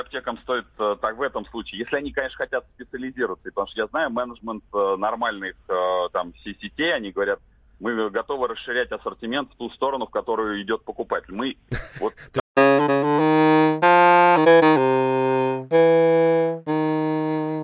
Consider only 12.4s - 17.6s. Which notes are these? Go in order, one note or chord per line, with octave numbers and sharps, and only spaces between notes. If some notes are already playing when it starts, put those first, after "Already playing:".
C#3
D3
C#3
D3
D#3
F3
D#3
E3
D#3
C3
E3
D#3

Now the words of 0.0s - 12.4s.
аптекам стоит э, так в этом случае. Если они, конечно, хотят специализироваться. Потому что я знаю менеджмент э, нормальных э, там си- сетей, они говорят, мы готовы расширять ассортимент в ту сторону, в которую идет покупатель. Мы вот То